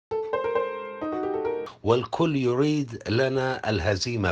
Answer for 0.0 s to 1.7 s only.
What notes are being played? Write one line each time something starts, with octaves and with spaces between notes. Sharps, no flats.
A4
C5
A#4
C5
D#4
F#4
G4
A4
A#4